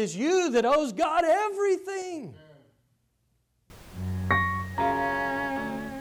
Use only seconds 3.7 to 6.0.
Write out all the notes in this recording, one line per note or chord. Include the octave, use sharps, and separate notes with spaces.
F#2
C#6 A#6
F#2 C#3 C#4 F4 A#5
D2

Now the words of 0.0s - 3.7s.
is you that owes God everything.